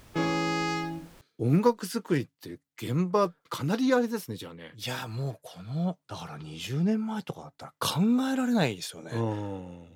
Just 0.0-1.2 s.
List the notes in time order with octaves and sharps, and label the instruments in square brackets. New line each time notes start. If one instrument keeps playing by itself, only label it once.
[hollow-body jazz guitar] E3 C#4 [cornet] G#4